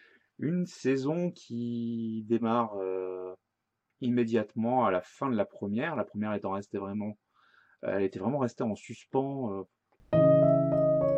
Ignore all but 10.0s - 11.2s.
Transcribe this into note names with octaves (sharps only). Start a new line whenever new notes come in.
C#3 E3 D#5
E5
D#5
C#5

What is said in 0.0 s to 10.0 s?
Une saison qui démarre euh, immédiatement à la fin de la première, la première étant restée vraiment, elle était vraiment restée en suspens,